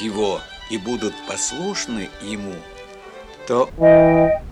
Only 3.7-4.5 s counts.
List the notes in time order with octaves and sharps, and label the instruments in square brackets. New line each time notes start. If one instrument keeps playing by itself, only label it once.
[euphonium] E3 [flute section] D#5 G5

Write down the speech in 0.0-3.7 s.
Его и будут послушны Ему, то